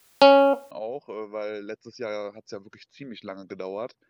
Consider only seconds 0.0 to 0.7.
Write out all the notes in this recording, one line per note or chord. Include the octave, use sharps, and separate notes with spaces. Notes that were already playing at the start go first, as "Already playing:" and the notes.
C#4